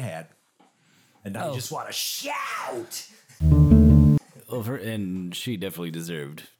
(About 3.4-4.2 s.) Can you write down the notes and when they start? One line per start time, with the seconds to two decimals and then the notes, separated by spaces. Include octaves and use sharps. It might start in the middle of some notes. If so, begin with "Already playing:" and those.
Already playing: D#2
3.52 D3
3.70 D#2 A3
3.90 D3